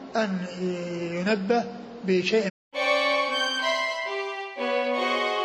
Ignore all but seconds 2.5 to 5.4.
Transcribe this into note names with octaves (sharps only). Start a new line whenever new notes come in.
C#4 C5 D5 G5 C#6 C#7
C4 G6
E5 B5 C6
G4
B3 C#5
F#4 G#4 C5 D#5 C#6